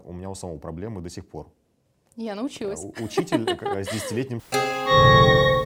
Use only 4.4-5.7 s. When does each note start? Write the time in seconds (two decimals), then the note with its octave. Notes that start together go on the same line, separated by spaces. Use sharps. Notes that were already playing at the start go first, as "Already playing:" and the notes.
4.52 C4 G#4
4.87 F1 A#1 D3 C5 C#6 A#6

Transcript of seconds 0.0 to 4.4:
у меня у самого проблемы до сих пор Я научилась. Учитель с десятилетним